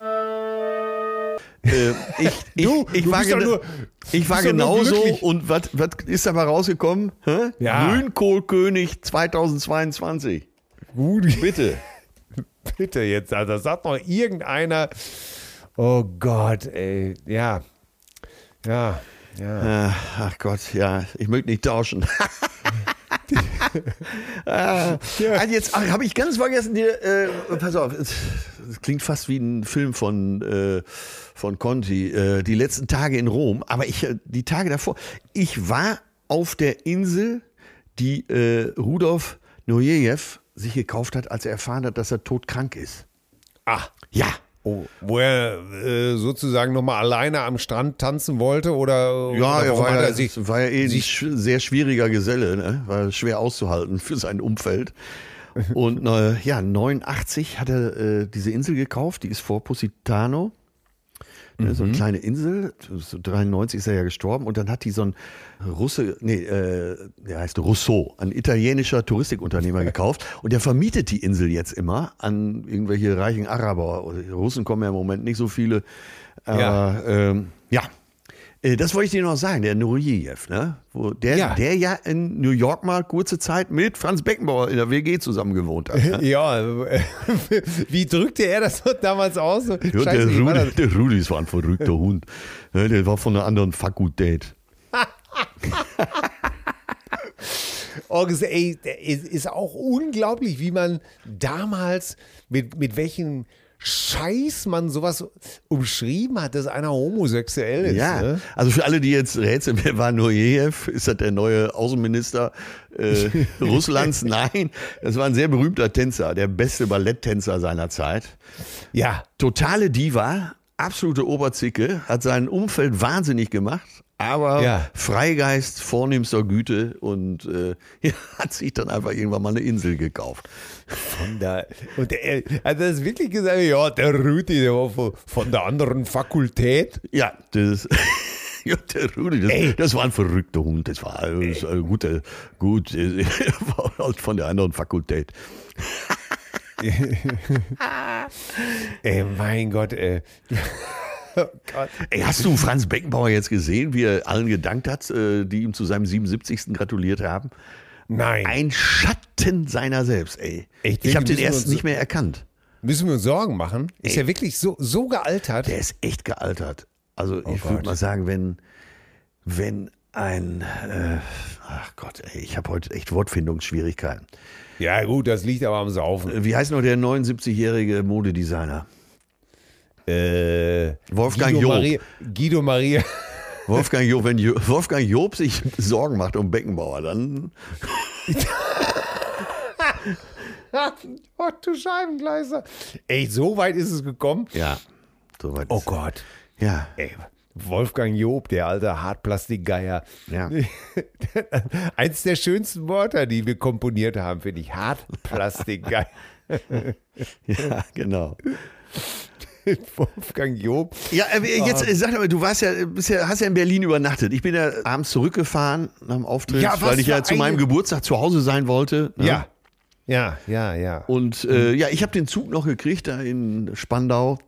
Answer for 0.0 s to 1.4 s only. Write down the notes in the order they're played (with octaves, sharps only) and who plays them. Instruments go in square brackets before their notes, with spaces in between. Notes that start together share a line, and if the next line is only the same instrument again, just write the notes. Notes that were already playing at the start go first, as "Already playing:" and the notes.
Already playing: [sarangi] A3 [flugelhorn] E5
[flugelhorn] D#5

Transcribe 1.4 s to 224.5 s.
Äh, ich, ich, Du, ich du war, gena- nur- ich war genauso. Und was was ist dabei rausgekommen? Hä? Ja. Grünkohlkönig 2022. Gut, Bitte. bitte jetzt, also sagt noch irgendeiner, oh Gott, ey, ja, ja, ja. Äh, ach Gott, ja, ich möchte nicht tauschen. äh, also jetzt habe ich ganz vergessen dir, äh, pass auf, es, es klingt fast wie ein Film von, äh, von Conti, äh, die letzten Tage in Rom, aber ich, äh, die Tage davor, ich war auf der Insel, die äh, Rudolf Nureyev sich gekauft hat, als er erfahren hat, dass er todkrank ist. Ah, Ja, oh, wo er äh, sozusagen nochmal alleine am Strand tanzen wollte oder, Ja, oder er war, ja, er sich, war ja eh ein sehr schwieriger Geselle, ne? war schwer auszuhalten für sein Umfeld. Und äh, ja, 89 hat er äh, diese Insel gekauft, die ist vor Positano. Ne, So eine kleine Insel, so 93 ist er ja gestorben und dann hat die so ein Russe, nee, äh, der heißt Rousseau, ein italienischer Touristikunternehmer gekauft und der vermietet die Insel jetzt immer an irgendwelche reichen Araber. Russen kommen ja im Moment nicht so viele. Aber ja, ähm, ja. Äh, Das wollte ich dir noch sagen, der Nureyev, ne? Wo der, Ja. der ja in New York mal kurze Zeit mit Franz Beckenbauer in der WG zusammen gewohnt hat. Ne? ja, wie drückte er das damals aus? Ja, der, wie war Rudi, das? der Rudi, war ein verrückter Hund. Ja, der war von einer anderen Fakultät. Oh, das- ey, ist, auch unglaublich, wie man damals, mit, mit welchem Scheiß man sowas umschrieben hat, dass einer homosexuell ist. Ja, Ne? also für alle, die jetzt rätseln, wer war Nureyev? Ist das der neue Außenminister äh, Russlands? Nein, das war ein sehr berühmter Tänzer, der beste Balletttänzer seiner Zeit. Ja, Totale Diva, absolute Oberzicke, hat sein Umfeld wahnsinnig gemacht, aber Ja. Freigeist vornehmster Güte und äh, hat sich dann einfach irgendwann mal eine Insel gekauft. von der, und der, also das wirklich gesagt, ja, der Rüdi, der war von, von der anderen Fakultät. Ja, das. Ja, der Rudi, das, das war ein verrückter Hund. Das war ein guter, gut, äh, war halt von der anderen Fakultät. Ey, mein Gott, ey. Oh Gott. Ey, hast du Franz Beckenbauer jetzt gesehen, wie er allen gedankt hat, äh, die ihm zu seinem 77. gratuliert haben? Nein. Ein Schatten seiner selbst, ey. Echt? ich habe den Müssen wir erst uns- nicht mehr erkannt. Müssen wir uns Sorgen machen? Ist Ey. er wirklich so, so gealtert? Der ist echt gealtert. Also ich Oh Gott. würde mal sagen, wenn, wenn ein, äh, ach Gott, ey, ich habe heute echt Wortfindungsschwierigkeiten. Ja, gut, das liegt aber am Saufen. Wie heißt noch der 79-jährige Modedesigner? Äh, Wolfgang Guido Job. Maria, Guido Maria. Wolfgang Job, wenn Jo- Wolfgang Job sich Sorgen macht um Beckenbauer, dann oh, du Scheibengleiser. Ey, so weit ist es gekommen. ja, soweit. Oh ist- Gott. Ja, Ey, Wolfgang Job, der alte Hartplastikgeier. Ja. Eins der schönsten Wörter, die wir komponiert haben, finde ich. Hartplastikgeier. ja, genau. Wolfgang Job. Ja, äh, jetzt äh, sag mal, du warst ja, bist ja, hast ja in Berlin übernachtet. Ich bin ja abends zurückgefahren nach dem Auftritt, Ja, weil ich ja zu meinem eine- Geburtstag zu Hause sein wollte. ne? Ja. Ja, ja, ja. Und äh, ja, ich habe den Zug noch gekriegt da in Spandau.